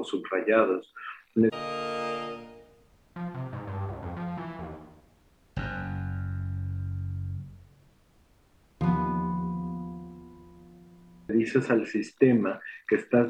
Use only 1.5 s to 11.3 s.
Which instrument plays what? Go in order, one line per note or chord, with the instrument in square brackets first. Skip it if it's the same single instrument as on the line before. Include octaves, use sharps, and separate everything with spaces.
[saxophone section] A#2 D3 A#4 D#5
[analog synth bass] F3
C3
G#2
G2
C#2
F2
F3
E3
D#2
[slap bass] F#1 F#2
[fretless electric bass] D#2 [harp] F3 B3